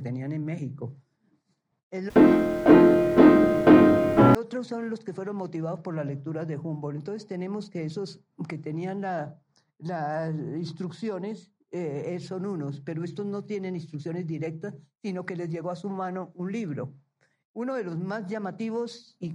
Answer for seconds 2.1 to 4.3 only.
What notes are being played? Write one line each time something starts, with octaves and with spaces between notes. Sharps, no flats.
F3 A3 C4 D#4
F3 A3 C4 D#4
F3 A3 C4 D#4
F3 A3 C4 D#4
B2 G#3 C#4 E4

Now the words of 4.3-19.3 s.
otro son los que fueron motivados por la lectura de Humboldt. Entonces tenemos que esos que tenían las instrucciones eh, son unos, pero estos no tienen instrucciones directas, sino que les llegó a su mano un libro. Uno de los más llamativos y